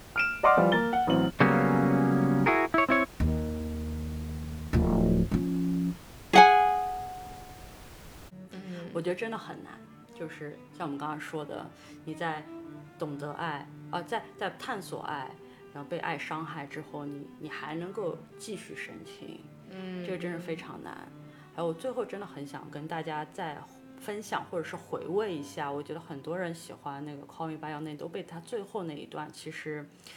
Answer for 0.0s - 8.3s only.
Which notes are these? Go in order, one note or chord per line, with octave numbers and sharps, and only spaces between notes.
F6 D7 E7
D5 D#5 F#5 C6 D6 F6
E3 F3 G3 F4
A#3 A6 G7
F#5
A1 F#3 C4 F#7
C#3 F#3 G3 A#3 B3 C#4
E4 F#4 G#4 A#4
E4 C#5
C4 E4 C#5
D#2
D1 F3
F3 C#4
G#4 F#5 G#5